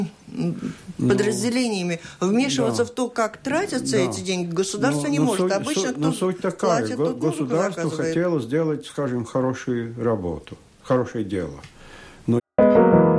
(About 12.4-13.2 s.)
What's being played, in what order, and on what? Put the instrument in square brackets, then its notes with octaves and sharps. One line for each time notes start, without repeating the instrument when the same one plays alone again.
[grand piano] G#3 B3
F#3 A#3
E3 G#3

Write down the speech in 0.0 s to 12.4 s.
ну, подразделениями. Вмешиваться да. в то, как тратятся да. эти деньги, государство но, не но может. Суть, Обычно суть, кто суть такая. платит, тот Государство хотело сделать, скажем, хорошую работу, хорошее дело. Но